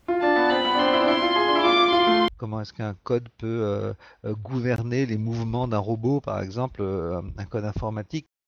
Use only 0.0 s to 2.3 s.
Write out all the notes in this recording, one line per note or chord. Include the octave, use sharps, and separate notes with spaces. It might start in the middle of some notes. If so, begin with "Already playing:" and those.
F4
D4 A5
B3
C4 B5
B3
D4
C4 C6
E4
D4
E4 C6
F4
G#4
D4
E4
F4 D6
F4 C6
A3